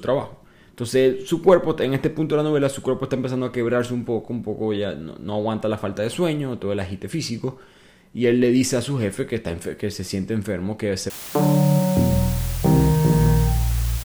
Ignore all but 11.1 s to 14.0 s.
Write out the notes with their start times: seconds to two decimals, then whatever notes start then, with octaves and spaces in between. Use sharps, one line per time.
11.35 D3 F#3
11.97 E1
12.64 C2 D#3
13.05 A#1